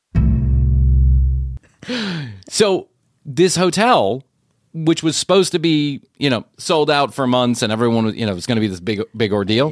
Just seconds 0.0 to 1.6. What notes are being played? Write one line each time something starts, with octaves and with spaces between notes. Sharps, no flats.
C2 A2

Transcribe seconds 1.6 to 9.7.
So, this hotel, which was supposed to be, you know, sold out for months and everyone was, you know, it was going to be this big, big ordeal.